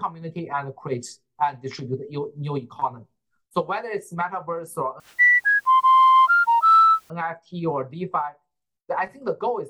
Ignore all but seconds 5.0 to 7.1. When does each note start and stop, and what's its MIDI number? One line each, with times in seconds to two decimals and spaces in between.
5.19 5.38 95
5.45 5.58 92
5.66 5.79 84
5.83 6.28 84
6.29 6.43 89
6.47 6.62 82
6.62 6.93 88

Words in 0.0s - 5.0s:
community and create and distribute new, new economy. So whether it's metaverse or